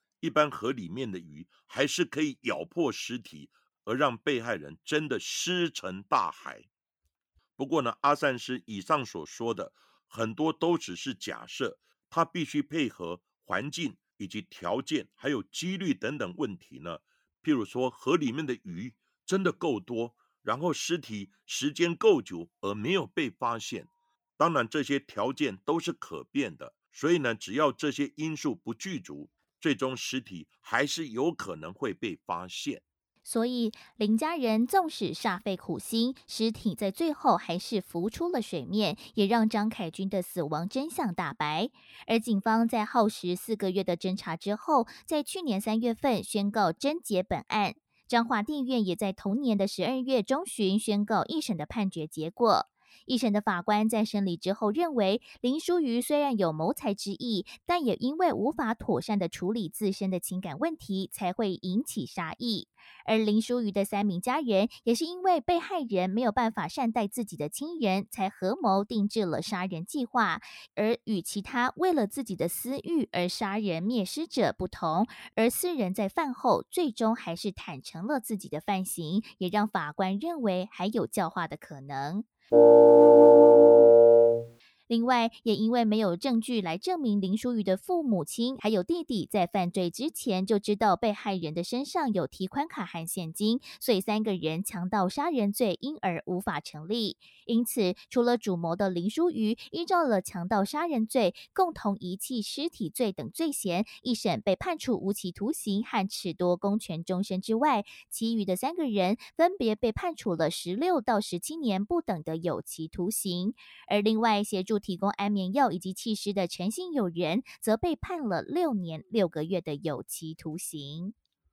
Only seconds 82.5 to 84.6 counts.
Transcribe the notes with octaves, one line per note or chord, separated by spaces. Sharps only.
A#2 D4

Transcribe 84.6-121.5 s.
另外，也因为没有证据来证明林淑瑜的父母亲还有弟弟在犯罪之前就知道被害人的身上有提款卡和现金，所以三个人强盗杀人罪因而无法成立。因此，除了主谋的林淑瑜依照了强盗杀人罪、共同遗弃尸体罪等罪嫌，一审被判处无期徒刑和褫夺公权终身之外，其余的三个人分别被判处了十六到十七年不等的有期徒刑。而另外协助。提供安眠药以及弃尸的诚信友人，则被判了六年六个月的有期徒刑。